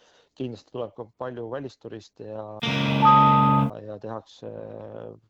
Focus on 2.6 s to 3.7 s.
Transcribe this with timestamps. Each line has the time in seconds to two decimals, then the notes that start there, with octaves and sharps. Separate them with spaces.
2.63 C#2 A#3
3.02 A5 D#6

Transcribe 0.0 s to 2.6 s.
kindlasti tuleb ka palju välisturiste ja,